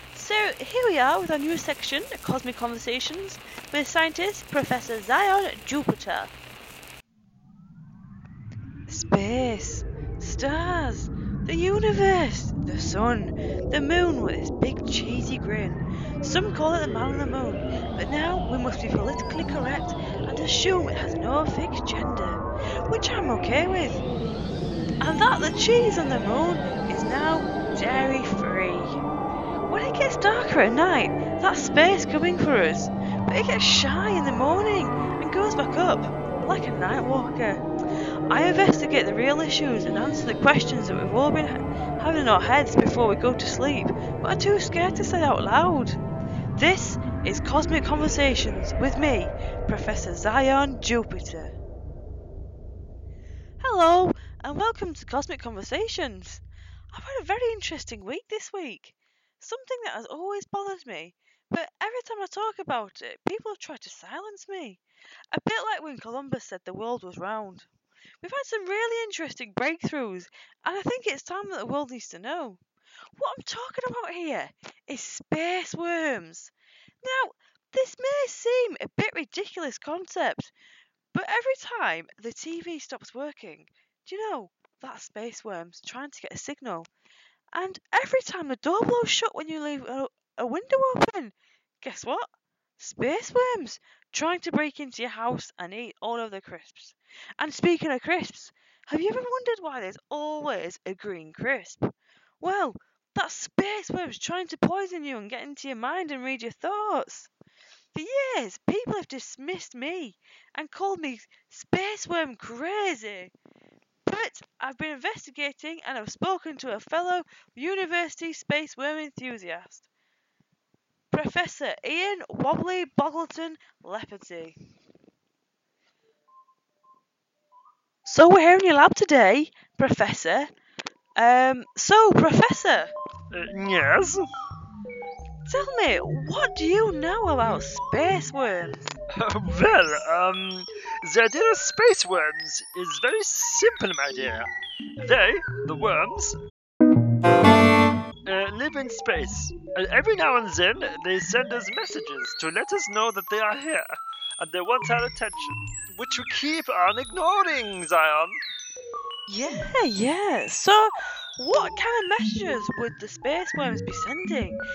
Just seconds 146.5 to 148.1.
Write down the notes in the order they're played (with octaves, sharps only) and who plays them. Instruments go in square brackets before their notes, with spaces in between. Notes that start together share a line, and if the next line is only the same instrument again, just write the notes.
[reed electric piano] B3 D#4
A#2
[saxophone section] G2 F3
[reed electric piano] G2 A#3 [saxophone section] A3 D4